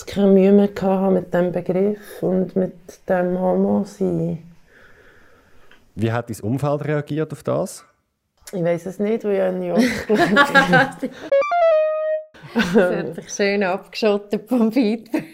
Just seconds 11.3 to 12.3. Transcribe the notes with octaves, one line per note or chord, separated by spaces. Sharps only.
C#5
D6
F5
E5
D#5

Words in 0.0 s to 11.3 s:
keine Mühe mehr hatte mit diesem Begriff und mit dem Homo-Sein. Wie hat dein Umfeld reagiert auf das? Ich weiß es nicht, weil ich in New York gelebt